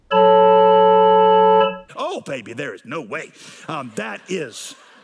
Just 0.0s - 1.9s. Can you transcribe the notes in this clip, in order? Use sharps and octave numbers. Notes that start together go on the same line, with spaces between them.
F#3 A4 C#5 A5 B5